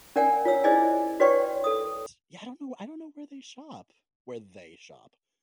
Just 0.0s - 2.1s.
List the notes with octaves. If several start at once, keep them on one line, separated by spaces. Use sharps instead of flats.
C#4 A#4 D5 F#5 G#5
F4 C#5 E6
E4 G#4 C5 D5 D#5 G#5
F#4 B4 C#5 D5 G5 C#6
A4 D#6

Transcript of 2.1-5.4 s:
yeah, I don't know. I don't know where they shop. Where they shop.